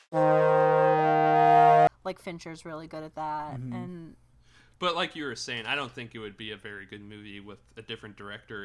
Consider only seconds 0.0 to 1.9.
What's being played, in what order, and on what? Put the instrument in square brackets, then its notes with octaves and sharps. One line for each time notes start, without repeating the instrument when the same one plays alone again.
[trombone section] D#3 [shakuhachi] C5
[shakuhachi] D#5
F5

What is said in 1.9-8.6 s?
Like Fincher's really good at that, Mm-hmm. and But like you were saying, I don't think it would be a very good movie with a different director.